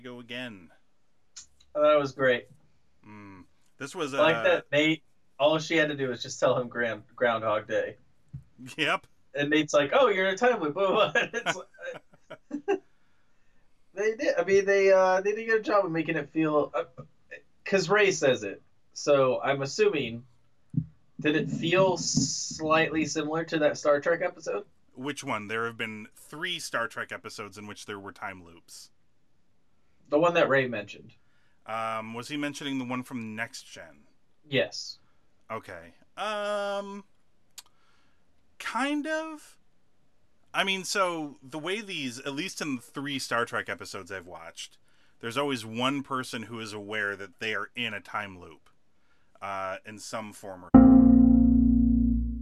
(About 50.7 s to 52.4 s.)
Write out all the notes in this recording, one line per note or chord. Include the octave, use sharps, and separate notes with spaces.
A#1 A#3 C4